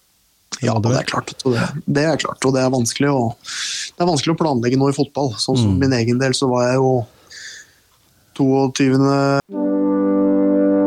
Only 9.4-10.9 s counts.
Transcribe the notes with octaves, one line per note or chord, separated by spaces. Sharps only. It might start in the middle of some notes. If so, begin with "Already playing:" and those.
G3 B3 D4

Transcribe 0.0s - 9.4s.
Ja, det er klart. Det, det, er klart, og det er vanskelig å, det er vanskelig å planlegge noe i fotball. Sånn som mm. min egen del, så var jeg jo 22.